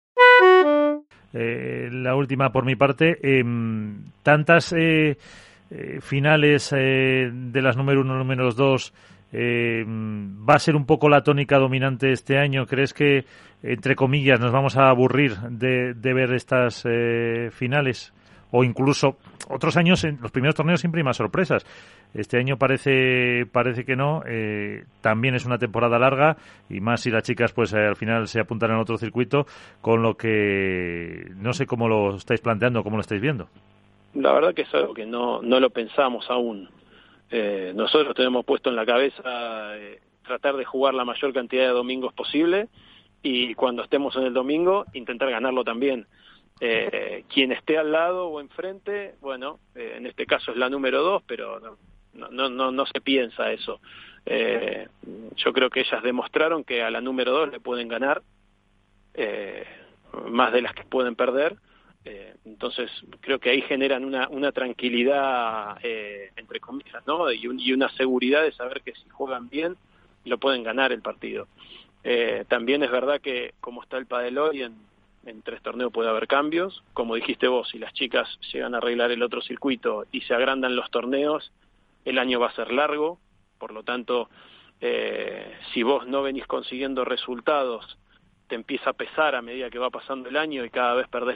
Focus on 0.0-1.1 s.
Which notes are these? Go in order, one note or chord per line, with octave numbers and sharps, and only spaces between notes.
B4
F#4
D4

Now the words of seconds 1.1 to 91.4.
eh, la última por mi parte. Em, tantas eh, eh, finales de las número uno, número dos, em, ¿va a ser un poco la tónica dominante este año? ¿Crees que, entre comillas, nos vamos a aburrir de, de ver estas finales? O incluso otros años en los primeros torneos siempre hay más sorpresas. Este año parece parece que no. Eh, también es una temporada larga y más si las chicas pues eh, al final se apuntan en otro circuito, con lo que no sé cómo lo estáis planteando, cómo lo estáis viendo. La verdad que es algo que no no lo pensamos aún. Eh, nosotros tenemos puesto en la cabeza tratar de jugar la mayor cantidad de domingos posible y cuando estemos en el domingo intentar ganarlo también eh, quien esté al lado o enfrente, bueno, eh, en este caso es la número dos, pero no, no, no, no se piensa eso. Eh, yo creo que ellas demostraron que a la número dos le pueden ganar eh, más de las que pueden perder. Eh, entonces creo que ahí generan una, una tranquilidad entre comillas, ¿no? Y, una seguridad de saber que si juegan bien lo pueden ganar el partido. también es verdad que como está el padel hoy en, en tres torneos puede haber cambios. Como dijiste vos, si las chicas llegan a arreglar el otro circuito y se agrandan los torneos, el año va a ser largo, por lo tanto, eh, si vos no venís consiguiendo resultados, te empieza a pesar a medida que va pasando el año y cada vez perdés